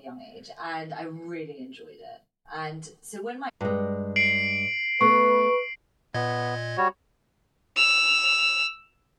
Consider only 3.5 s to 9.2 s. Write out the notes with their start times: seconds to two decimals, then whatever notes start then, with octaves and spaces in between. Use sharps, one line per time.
3.61 G2 G#3
4.16 C7 D7 F#7
5.01 A3 B3 B4 C#6
6.14 A#2 B3 D#5 G#6
6.77 G3 F#4 C#5
7.76 E6 F7